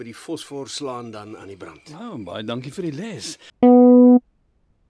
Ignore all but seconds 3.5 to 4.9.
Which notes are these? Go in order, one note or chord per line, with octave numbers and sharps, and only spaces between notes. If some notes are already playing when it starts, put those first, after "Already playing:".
B3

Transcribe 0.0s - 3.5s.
met die fosfor slaan dan aan die brand. Nou, baie dankie vir die les.